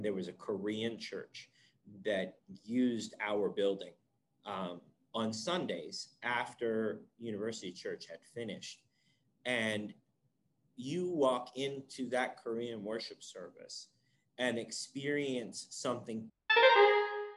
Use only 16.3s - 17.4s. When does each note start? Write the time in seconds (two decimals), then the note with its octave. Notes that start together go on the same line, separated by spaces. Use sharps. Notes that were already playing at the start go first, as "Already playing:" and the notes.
16.50 A5
16.56 A#4
16.63 C5
16.69 A#5
16.76 G#4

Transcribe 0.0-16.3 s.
there was a Korean church that used our building um, on Sundays after University Church had finished. And you walk into that Korean worship service and experience something